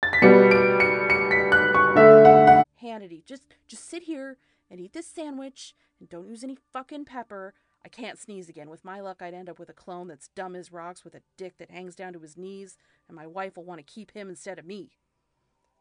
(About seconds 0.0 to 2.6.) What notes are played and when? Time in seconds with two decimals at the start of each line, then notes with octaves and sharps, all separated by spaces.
0.03 A6
0.13 B6
0.22 B2 G3 B3 C#7
0.51 D7
0.80 C#7
1.10 C#7
1.31 B6
1.52 F#6
1.74 C#6
1.95 D3 A3 E5
2.25 F#5
2.47 F#5